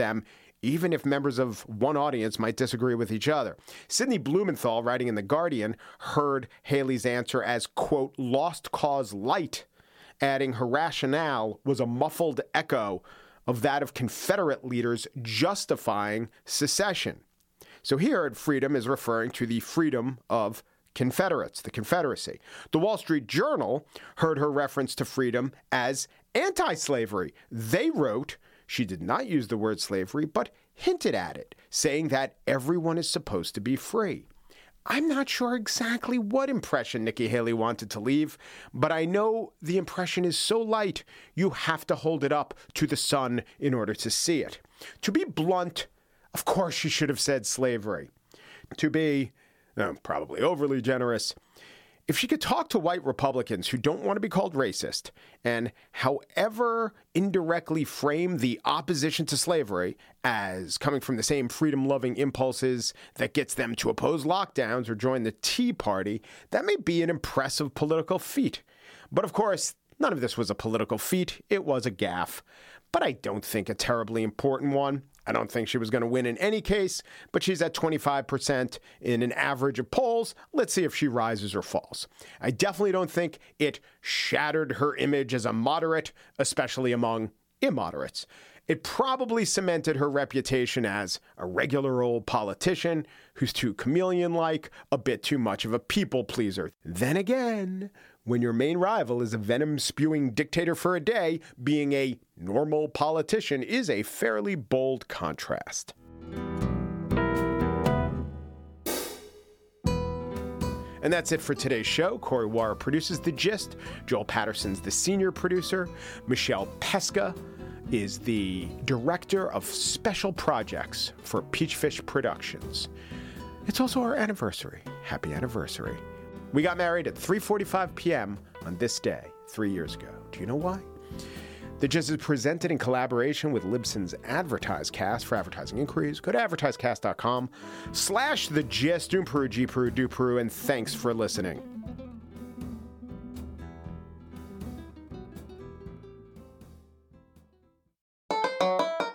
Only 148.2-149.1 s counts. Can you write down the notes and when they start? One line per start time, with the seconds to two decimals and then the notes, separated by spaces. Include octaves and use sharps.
148.31 A4
148.44 C5
148.61 F#3
148.79 E4
149.00 A#4